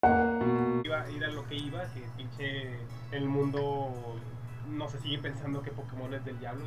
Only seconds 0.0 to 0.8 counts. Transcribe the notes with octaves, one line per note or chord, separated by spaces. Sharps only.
A#3 F#5
B2